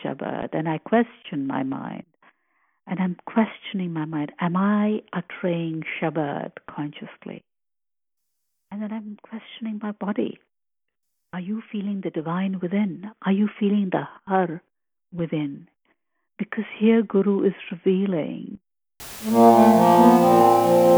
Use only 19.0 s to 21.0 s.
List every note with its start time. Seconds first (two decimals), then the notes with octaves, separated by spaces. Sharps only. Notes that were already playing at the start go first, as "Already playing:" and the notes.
19.23 A3
19.29 A#2 A#3
19.51 A3
19.73 F3 A#3
19.97 B3
20.18 A#2 C4
20.63 F3